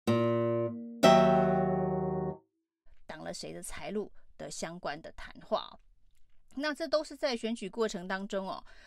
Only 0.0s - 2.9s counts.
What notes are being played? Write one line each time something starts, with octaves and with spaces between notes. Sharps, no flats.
A#2
D#2 F#3 E5 G5